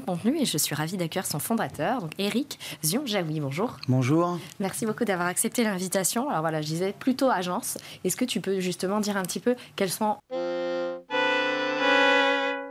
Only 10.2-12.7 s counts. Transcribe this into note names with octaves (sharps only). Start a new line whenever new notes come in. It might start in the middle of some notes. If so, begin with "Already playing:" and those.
F3 C4
D3 C4 B4 A5
C#4 B4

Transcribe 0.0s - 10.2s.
contenu et je suis ravie d'accueillir son fondateur, donc Eric Zion-Jaoui. Bonjour. Bonjour. Merci beaucoup d'avoir accepté l'invitation. Alors voilà, je disais plutôt agence. Est-ce que tu peux justement dire un petit peu quelles sont